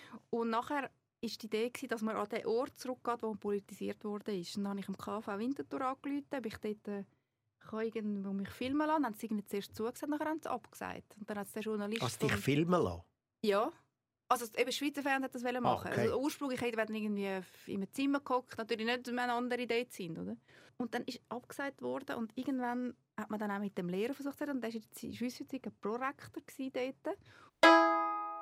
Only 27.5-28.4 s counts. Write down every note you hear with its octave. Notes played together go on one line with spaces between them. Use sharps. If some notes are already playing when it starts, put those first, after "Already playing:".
E4 G#4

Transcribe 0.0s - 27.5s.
Und nachher ist die Idee, dass man an den Ort zurückgeht, wo politisiert wurde. Und dann habe ich am KV Winterthur angerufen, ob ich dort äh, kann irgendwo mich filmen lassen. Dann haben sie zuerst zugesagt, nachher haben sie abgesagt. Und dann hat der Journalist... Hast du dich filmen lassen? Ja. Also eben Schweizer Fernsehen hat das machen. Ah, okay. Also ursprünglich hätte ich irgendwie in einem Zimmer geguckt, natürlich nicht, wenn eine andere Idee sind, oder? Und dann ist abgesagt worden und irgendwann hat man dann auch mit dem Lehrer versucht, und der war in der Schweizweiz Prorektor dort.